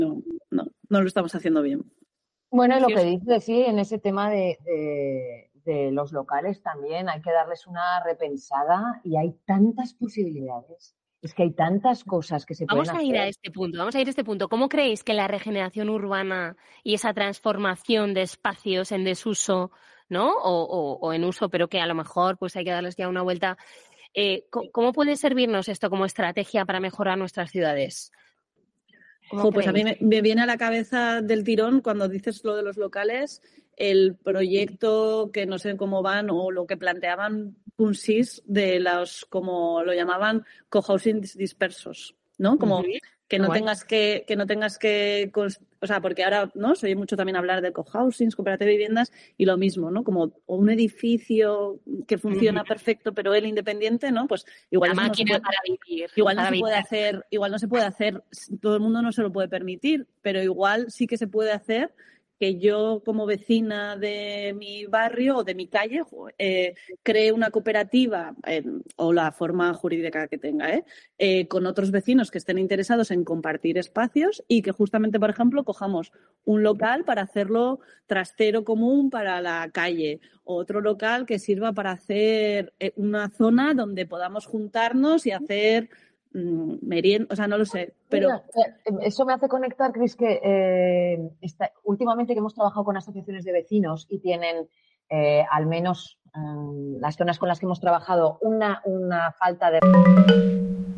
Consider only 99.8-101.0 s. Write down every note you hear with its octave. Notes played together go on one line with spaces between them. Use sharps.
F#3
F3
F#3
G3
A#4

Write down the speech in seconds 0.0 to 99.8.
no, no, no lo estamos haciendo bien. Bueno, lo que dices, sí, en ese tema de, de, de, los locales también hay que darles una repensada y hay tantas posibilidades. Es que hay tantas cosas que se pueden Vamos a ir hacer. a este punto, vamos a ir a este punto. ¿Cómo creéis que la regeneración urbana y esa transformación de espacios en desuso, ¿no? O, o, o en uso, pero que a lo mejor pues hay que darles ya una vuelta. Eh, ¿Cómo puede servirnos esto como estrategia para mejorar nuestras ciudades? Jo, pues a mí me, me, viene a la cabeza del tirón cuando dices lo de los locales, el proyecto que no sé cómo van o lo que planteaban Punsis de los, como lo llamaban, cohousing dispersos, ¿no? Como uh -huh. que no tengas que, que no tengas que, o sea, porque ahora, ¿no? Se oye mucho también hablar de cohousings, cooperativas de viviendas y lo mismo, ¿no? Como un edificio que funciona perfecto, pero él independiente, ¿no? Pues igual La no se puede, para vivir. igual para no se vivir. puede hacer, igual no se puede hacer, todo el mundo no se lo puede permitir, pero igual sí que se puede hacer que yo como vecina de mi barrio o de mi calle eh, cree una cooperativa eh, o la forma jurídica que tenga, ¿eh? ¿eh? con otros vecinos que estén interesados en compartir espacios y que justamente, por ejemplo, cojamos un local para hacerlo trastero común para la calle, otro local que sirva para hacer una zona donde podamos juntarnos y hacer merienda, o sea, no lo sé, pero... Eh, eso me hace conectar, Cris, que eh, últimamente que hemos trabajado con asociaciones de vecinos y tienen eh, al menos mm, las zonas con las que hemos trabajado una, una falta de